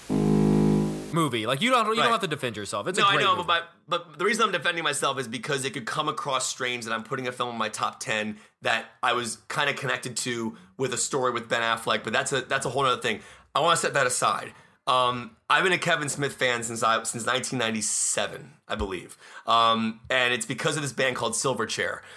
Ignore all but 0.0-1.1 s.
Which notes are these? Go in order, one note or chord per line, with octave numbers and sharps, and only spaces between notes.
G#1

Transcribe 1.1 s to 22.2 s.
movie. Like you don't you Right. don't have to defend yourself. It's no, I know, movie. but, my, but the reason I'm defending myself is because it could come across strange that I'm putting a film in my top ten that I was kind of connected to with a story with Ben Affleck. But that's a that's a whole other thing. I want to set that aside. Um, I've been a Kevin Smith fan since I since 1997, I believe, um, and it's because of this band called Silverchair